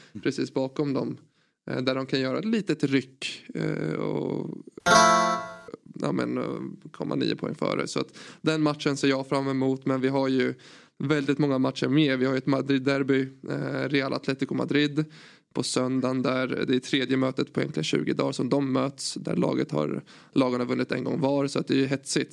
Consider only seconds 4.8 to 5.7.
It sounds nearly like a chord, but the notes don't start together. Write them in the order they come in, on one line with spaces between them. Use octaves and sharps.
F3 A3 E4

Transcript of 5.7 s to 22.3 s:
ja, men, eh, komma nio poäng före. Så att den matchen ser jag fram emot men vi har ju väldigt många matcher med. Vi har ju ett Madrid-derby, Real Atletico Madrid på söndagen där det är tredje mötet på egentligen 20 dagar som de möts. Där laget har, lagen har vunnit en gång var så att det är ju hetsigt.